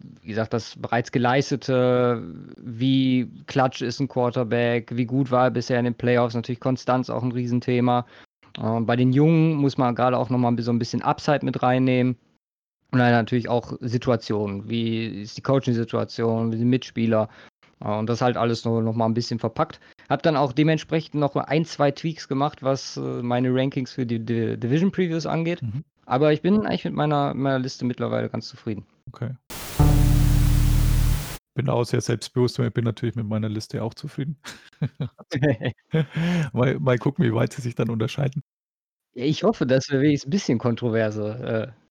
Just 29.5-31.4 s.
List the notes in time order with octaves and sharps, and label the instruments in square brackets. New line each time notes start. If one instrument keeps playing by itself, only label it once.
[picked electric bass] D#1 D3